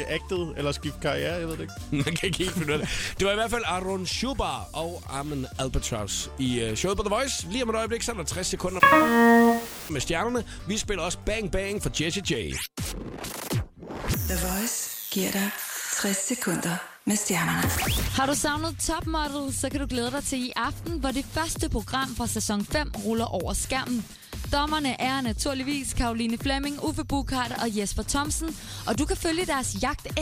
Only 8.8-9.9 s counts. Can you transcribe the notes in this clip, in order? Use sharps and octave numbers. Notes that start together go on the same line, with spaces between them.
C#5
D#4
A#3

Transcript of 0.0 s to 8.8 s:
actet, eller skifte karriere, jeg ved det ikke. Man kan ikke helt finde det. Det var i hvert fald Aron Schubar og Armin Albatross i uh, showet på The Voice. Lige om et øjeblik, så er der 60 sekunder